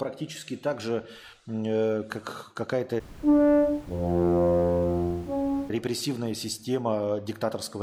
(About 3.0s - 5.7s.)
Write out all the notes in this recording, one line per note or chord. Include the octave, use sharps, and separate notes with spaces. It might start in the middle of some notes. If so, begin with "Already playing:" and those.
D4
F2
C#4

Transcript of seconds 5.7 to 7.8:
репрессивная система диктаторского